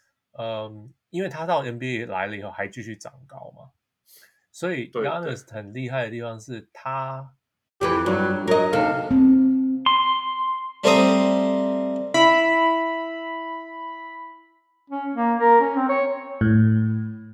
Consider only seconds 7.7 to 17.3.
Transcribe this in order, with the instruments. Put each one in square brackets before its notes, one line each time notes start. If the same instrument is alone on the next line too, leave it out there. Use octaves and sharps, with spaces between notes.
[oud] F2 E3 B4 [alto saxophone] G4
[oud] G2 [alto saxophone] F#3
[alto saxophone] F#3 [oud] A#4 D#5
[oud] D#2 C3 A4 [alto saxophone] F5
[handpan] C4
[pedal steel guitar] C6
[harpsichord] G3 A3 C4 C5 A#5 D#6
[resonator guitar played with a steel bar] E4 [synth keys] B5
[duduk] C#4
A#3
A#4
C#4
C4
C#5
[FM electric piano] A2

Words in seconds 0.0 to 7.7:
嗯，因为他到 NBA 来了以后还继续长高嘛，所以 Giannis 很厉害的地方是他